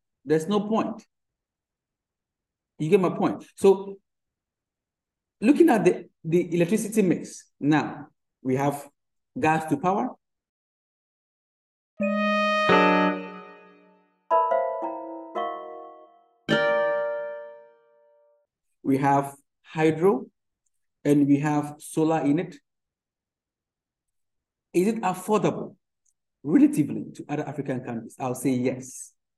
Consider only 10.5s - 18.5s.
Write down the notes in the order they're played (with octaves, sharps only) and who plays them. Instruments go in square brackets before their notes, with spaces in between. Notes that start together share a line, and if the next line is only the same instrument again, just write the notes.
[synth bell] G#3 D5 D#7 [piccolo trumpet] D#5
[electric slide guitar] F#3 D4 [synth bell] G#4 A#4
[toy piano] A#4 B4 D5 E5 A5 B5
C5 C#5 E5 F5
E4 G5 A#5
F#4 A#4 D#5 F5 F#5 C#6
[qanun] A#4 D5 G5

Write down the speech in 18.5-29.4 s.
we have hydro, and we have solar in it. Is it affordable relatively to other African countries? I'll say yes.